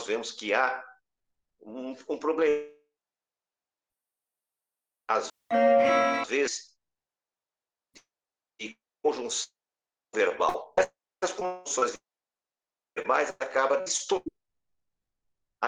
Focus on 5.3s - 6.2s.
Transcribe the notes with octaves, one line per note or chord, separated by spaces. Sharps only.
A#3 C#5 F5
C#4 E4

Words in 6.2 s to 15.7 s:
vezes, de conjunção verbal. Essas conjunções mas acaba distorcendo a